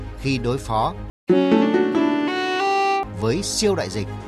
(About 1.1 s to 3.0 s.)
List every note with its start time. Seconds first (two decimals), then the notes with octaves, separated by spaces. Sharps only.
1.29 F#3 C#4
1.52 A3
1.62 D4
1.74 F#4
1.95 D4 E4
2.28 F#4
2.60 G4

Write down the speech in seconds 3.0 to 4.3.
với siêu đại dịch